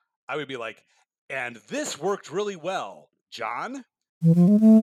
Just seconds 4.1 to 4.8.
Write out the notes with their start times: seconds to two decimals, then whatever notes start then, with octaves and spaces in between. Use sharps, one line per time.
4.22 E3
4.35 F3
4.48 G#3
4.60 A3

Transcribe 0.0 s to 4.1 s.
I would be like, and this worked really well, John.